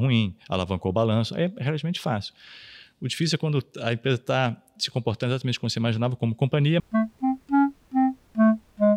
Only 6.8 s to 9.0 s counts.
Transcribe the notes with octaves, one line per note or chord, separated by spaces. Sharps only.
A3
C4
C#4
C4
A3
G#3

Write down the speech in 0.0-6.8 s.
ruim, alavancou o balanço, aí é relativamente fácil. O difícil é quando a empresa está se comportando exatamente como você imaginava como companhia,